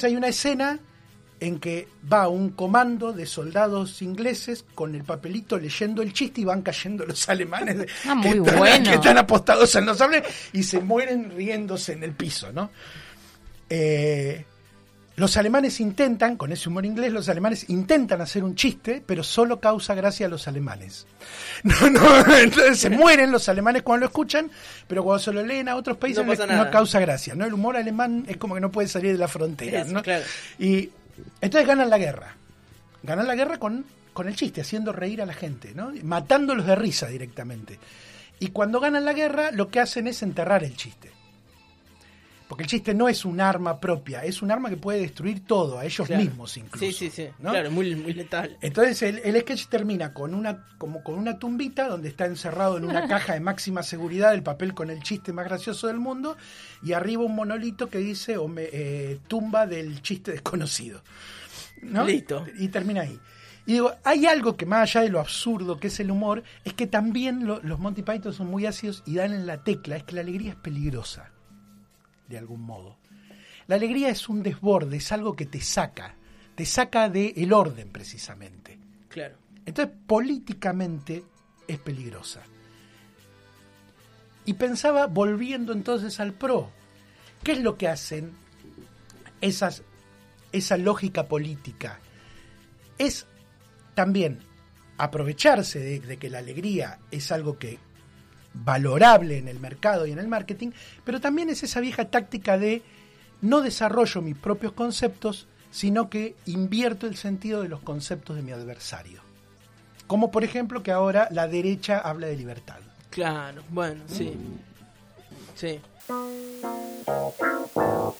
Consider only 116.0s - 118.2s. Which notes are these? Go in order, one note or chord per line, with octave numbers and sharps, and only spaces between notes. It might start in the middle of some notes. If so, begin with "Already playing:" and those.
B3
A#3 C4 F4
C#2 G#4 A#4 C#5 G5
C4 C#4 E4 F4 A#4 C5
G#1 E2 A2 A5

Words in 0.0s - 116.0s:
hay una escena en que va un comando de soldados ingleses con el papelito leyendo el chiste y van cayendo los alemanes de- Ah, que, muy están, bueno. que están apostados en los sables y se mueren riéndose en el piso, ¿no? Eh, los alemanes intentan, con ese humor inglés, los alemanes intentan hacer un chiste, pero solo causa gracia a los alemanes. No, no, entonces se mueren los alemanes cuando lo escuchan, pero cuando se lo leen a otros países No causa gracia. ¿no? El humor alemán es como que no puede salir de la frontera. Eso, ¿no? claro. Y entonces ganan la guerra. Ganan la guerra con, con el chiste, haciendo reír a la gente, ¿no? matándolos de risa directamente. Y cuando ganan la guerra, lo que hacen es enterrar el chiste. Porque el chiste no es un arma propia, es un arma que puede destruir todo, a ellos Claro. mismos incluso. Sí, sí, sí. ¿no? Claro, muy, muy letal. Entonces el, el sketch termina con una, como con una tumbita donde está encerrado en una caja de máxima seguridad el papel con el chiste más gracioso del mundo y arriba un monolito que dice o me- eh, tumba del chiste desconocido. ¿no? Listo. Y termina ahí. Y digo, hay algo que más allá de lo absurdo que es el humor, es que también lo- los Monty Python son muy ácidos y dan en la tecla, es que la alegría es peligrosa, de algún modo. La alegría es un desborde, es algo que te saca, te saca del orden precisamente. Claro. Entonces, políticamente es peligrosa. Y pensaba, volviendo entonces al PRO, ¿qué es lo que hacen esas, esa lógica política? Es también aprovecharse de, de que la alegría es algo que valorable en el mercado y en el marketing, pero también es esa vieja táctica de no desarrollo mis propios conceptos, sino que invierto el sentido de los conceptos de mi adversario. Como por ejemplo que ahora la derecha habla de libertad. Claro, bueno, sí. Sí.